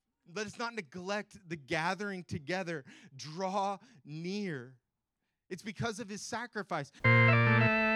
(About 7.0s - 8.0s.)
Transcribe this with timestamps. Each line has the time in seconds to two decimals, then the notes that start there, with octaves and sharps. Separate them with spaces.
7.04 A#2 C5
7.28 E5
7.33 D5
7.47 A3
7.61 E5